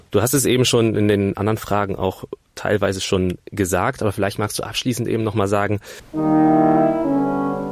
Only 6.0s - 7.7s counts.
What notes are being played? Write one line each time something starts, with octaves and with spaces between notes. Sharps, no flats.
D#3 G3 A#3 D#4
E4
E4
D3 G3 B3 C#4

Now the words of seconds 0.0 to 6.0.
Du hast es eben schon in den anderen Fragen auch teilweise schon gesagt, aber vielleicht magst du abschließend eben nochmal sagen,